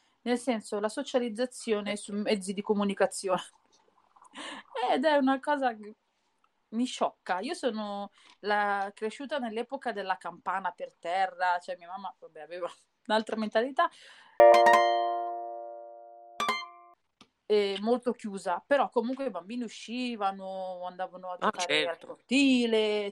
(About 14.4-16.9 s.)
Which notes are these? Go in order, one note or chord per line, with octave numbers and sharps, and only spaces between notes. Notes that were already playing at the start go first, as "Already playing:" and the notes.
Already playing: F4 A#4 D5
C6
A#5
C6
D6
C6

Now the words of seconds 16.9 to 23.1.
e molto chiusa, però comunque i bambini uscivano, andavano a Ah, giocare al certo, cortile,